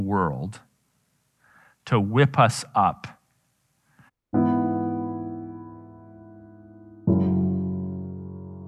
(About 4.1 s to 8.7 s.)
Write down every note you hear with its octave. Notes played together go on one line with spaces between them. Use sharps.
G#2 E3 B3 E4
F#2 C#3 F#3 C#4 E4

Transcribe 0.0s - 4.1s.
world to whip us up